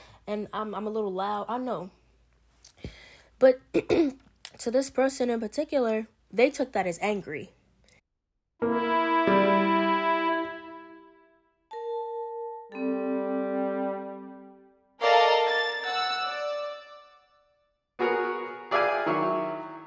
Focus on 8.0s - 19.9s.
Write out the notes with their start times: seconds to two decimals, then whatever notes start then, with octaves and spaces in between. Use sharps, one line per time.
8.62 A#3 E4
9.27 G3
11.71 A#4 A5
12.72 G3 C4 A4
15.01 A4 A#4 D5 D#5 F5 A5
15.46 A6
15.86 F#5 E6
16.26 D5
17.99 B3 F#4 G#4 A#4 C#5
18.71 G#4 D5 E5 F5 G5 G#5
19.06 D#3 F#3 E4 C#5